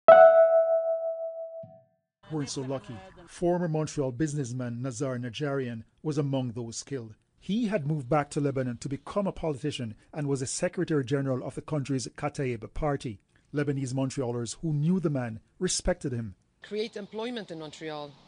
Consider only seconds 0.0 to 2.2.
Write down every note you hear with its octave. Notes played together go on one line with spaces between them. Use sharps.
E5 F#5